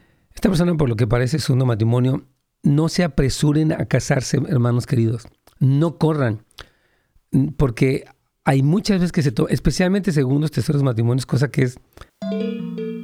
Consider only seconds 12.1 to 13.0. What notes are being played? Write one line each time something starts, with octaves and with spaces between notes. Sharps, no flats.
G3 E5
A4
A#3 A#4
F3
A#3 A4